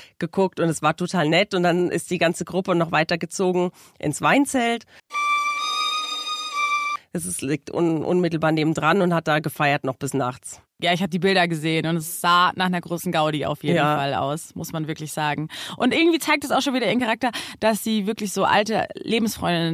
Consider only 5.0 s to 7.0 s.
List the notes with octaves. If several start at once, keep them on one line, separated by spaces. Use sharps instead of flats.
D6
D#6
D#6
D6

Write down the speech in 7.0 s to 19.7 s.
Es liegt un unmittelbar nebendran und hat da gefeiert noch bis nachts. Ja, ich habe die Bilder gesehen und es sah nach einer großen Gaudi auf jeden ja. Fall aus, muss man wirklich sagen. Und irgendwie zeigt es auch schon wieder ihren Charakter, dass sie wirklich so alte Lebensfreundinnen